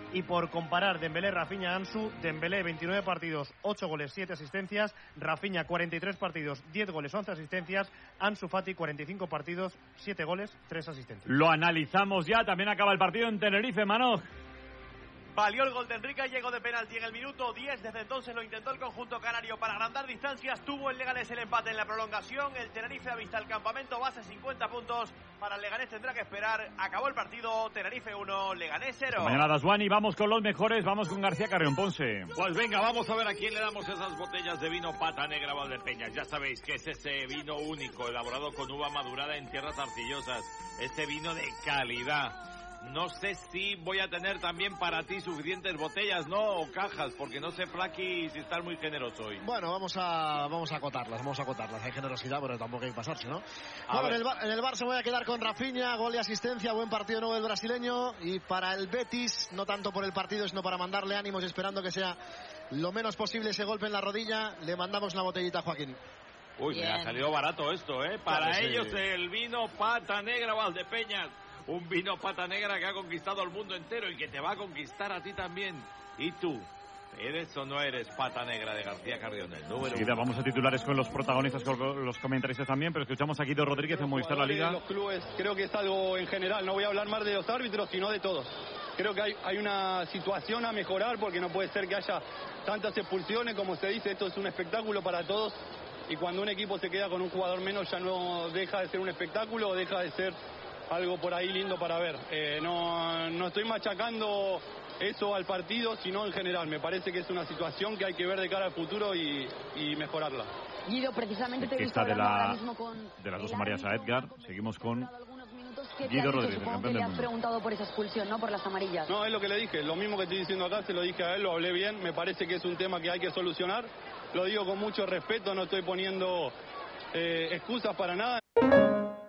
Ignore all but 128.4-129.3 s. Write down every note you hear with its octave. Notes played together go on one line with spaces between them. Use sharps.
A#4
C4
C#4
C#5
G#3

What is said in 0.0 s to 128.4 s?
Y por comparar, Dembélé, Rafinha, Ansu, Dembélé 29 partidos, 8 goles, 7 asistencias, Rafinha 43 partidos, 10 goles, 11 asistencias, Ansu Fati 45 partidos, 7 goles, 3 asistencias. Lo analizamos ya, también acaba el partido en Tenerife, Manoj. Valió el gol de Enrique, llegó de penalti en el minuto 10. Desde entonces lo intentó el conjunto canario para agrandar distancias. Tuvo el Leganés el empate en la prolongación. El Tenerife ha visto el campamento, base 50 puntos. Para el Leganés tendrá que esperar. Acabó el partido, Tenerife 1, Leganés 0. Mañana Daswani, vamos con los mejores, vamos con García Carrión Ponce. Pues venga, vamos a ver a quién le damos esas botellas de vino pata negra Valdepeñas. Ya sabéis que es ese vino único, elaborado con uva madurada en tierras arcillosas. Este vino de calidad. No sé si voy a tener también para ti suficientes botellas, ¿no? O cajas, porque no sé, Flaky, si estás muy generoso hoy. Bueno, vamos a, vamos a acotarlas, vamos a acotarlas. Hay generosidad, pero tampoco hay que pasarse, ¿no? A Bueno, en, el, Bar- en el Barça voy a quedar con Rafinha, gol y asistencia, buen partido nuevo del brasileño. Y para el Betis, no tanto por el partido, sino para mandarle ánimos, esperando que sea lo menos posible ese golpe en la rodilla, le mandamos una botellita a Joaquín. Uy, me Bien. ha salido barato esto, ¿eh? Para Claro, sí. ellos el vino pata negra Valdepeñas. Un vino pata negra que ha conquistado el mundo entero y que te va a conquistar a ti también. ¿Y tú? ¿Eres o no eres pata negra de García Carrión? El número Enseguida uno. vamos a titulares con los protagonistas, con los comentaristas también, pero escuchamos a Guido Rodríguez en Movistar La Liga. los clubes, creo que es algo en general, no voy a hablar más de los árbitros, sino de todos. Creo que hay, hay una situación a mejorar porque no puede ser que haya tantas expulsiones, como se dice, esto es un espectáculo para todos y cuando un equipo se queda con un jugador menos ya no deja de ser un espectáculo o deja de ser algo por ahí lindo para ver. Eh, no, no estoy machacando eso al partido, sino en general. Me parece que es una situación que hay que ver de cara al futuro y, y mejorarla. Guido, precisamente te está de, la, mismo con de las dos Marías a Edgar. Seguimos con ¿Qué te ha Guido dicho? Rodríguez, Supongo campeón que del le has preguntado por esa expulsión, ¿no? Por las amarillas. No, es lo que le dije. Lo mismo que estoy diciendo acá, se lo dije a él, lo hablé bien. Me parece que es un tema que hay que solucionar. Lo digo con mucho respeto, no estoy poniendo eh, excusas para nada.